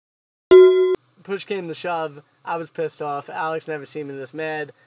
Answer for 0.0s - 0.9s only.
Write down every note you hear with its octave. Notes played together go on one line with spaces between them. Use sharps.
F#4